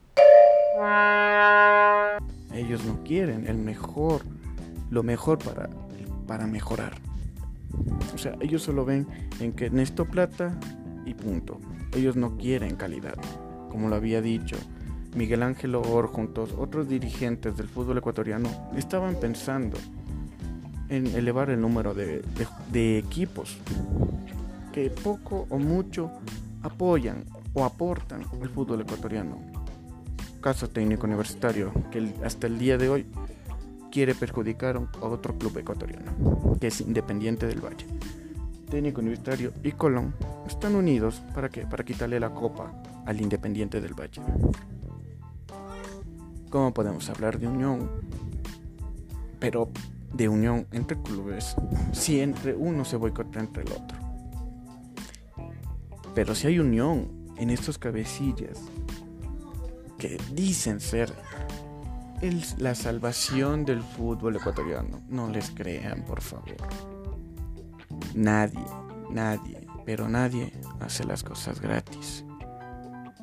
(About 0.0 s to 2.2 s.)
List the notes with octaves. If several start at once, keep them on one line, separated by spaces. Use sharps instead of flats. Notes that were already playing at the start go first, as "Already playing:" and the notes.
C#5 D5 F5
G#3